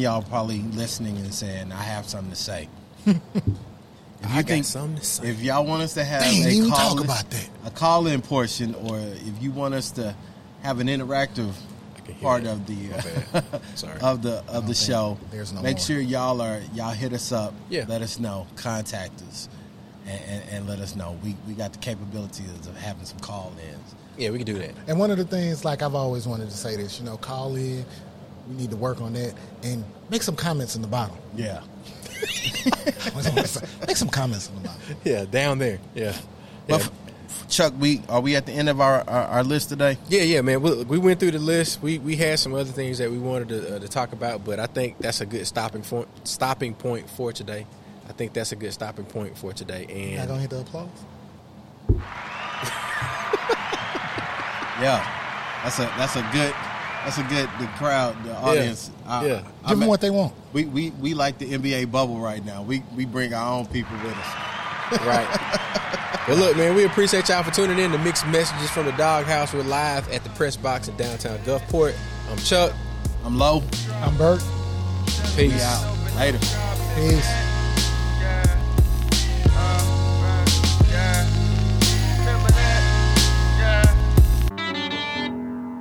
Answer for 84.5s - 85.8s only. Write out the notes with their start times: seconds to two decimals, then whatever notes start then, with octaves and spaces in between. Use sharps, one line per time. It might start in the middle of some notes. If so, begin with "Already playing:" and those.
Already playing: G2
84.58 E4
84.66 F#3 C#4
84.74 D4
84.91 E1 D4
85.15 E2 B2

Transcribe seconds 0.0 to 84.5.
y'all probably listening and saying, "I have something to say." if I got something to say. if y'all want us to have Dang, a call talk about that. a call in portion, or if you want us to have an interactive I can hear part of the uh. Sorry. of the of the show. there's no Make more. sure y'all are y'all hit us up. Yeah. Let us know. Contact us. And, and, and let us know. We we got the capabilities of having some call ins. yeah, we can do that. And one of the things, like I've always wanted to say this, you know, call in. We need to work on that and make some comments in the bottom. Yeah. make some comments in the bottom. Yeah, down there. Yeah. Yeah. f- Chuck, we are we at the end of our, our, our list today? Yeah, yeah, man. We, we went through the list. We we had some other things that we wanted to, uh, to talk about, but I think that's a good stopping point. Stopping point for today. I think that's a good stopping point for today. And I gonna hit the applause. Yeah. That's a that's a good that's a good the crowd the audience. I- Yeah. I Give them mean, what they want. we, we we like the NBA bubble right now. We we bring our own people with us. right. but look, man, we appreciate y'all for tuning in to Mixed Messages from the Dawghouse. We're live at the Press Box in downtown Gulfport. I'm Chuck. I'm low. I'm Bert. Peace. We out. Later. Peace.